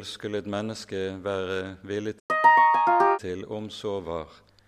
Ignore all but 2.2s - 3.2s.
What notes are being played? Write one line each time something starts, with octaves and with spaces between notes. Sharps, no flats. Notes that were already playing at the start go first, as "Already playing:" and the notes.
D#5
A#5
C#6
G#5
F4
G4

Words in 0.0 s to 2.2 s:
skulle et menneske være villig